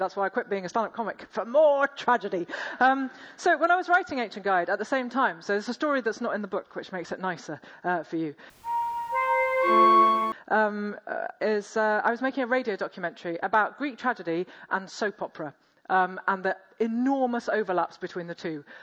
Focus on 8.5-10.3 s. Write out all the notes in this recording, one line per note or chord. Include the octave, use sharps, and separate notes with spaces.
A#5
C5
A3 F4 C#6